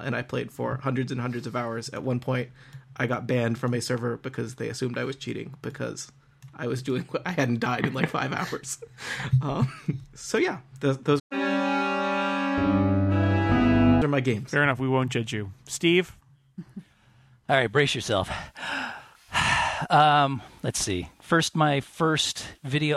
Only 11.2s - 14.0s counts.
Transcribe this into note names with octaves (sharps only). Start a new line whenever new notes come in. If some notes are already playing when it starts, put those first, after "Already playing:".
G3 C#4
G2
C#3 E3 E4
G1 B3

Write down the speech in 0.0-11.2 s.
and I played for hundreds and hundreds of hours. At one point, I got banned from a server because they assumed I was cheating because I was doing I hadn't died in like five hours. Um, so yeah, th- those